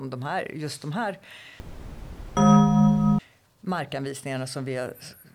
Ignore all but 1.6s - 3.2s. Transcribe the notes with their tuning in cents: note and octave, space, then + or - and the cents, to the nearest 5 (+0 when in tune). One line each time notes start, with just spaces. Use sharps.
D#3 +0 G#3 +0 D#6 +30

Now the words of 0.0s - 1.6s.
om de här, just de här